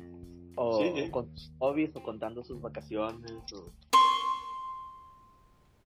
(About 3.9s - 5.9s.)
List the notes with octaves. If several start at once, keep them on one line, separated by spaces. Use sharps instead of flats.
C6 C#6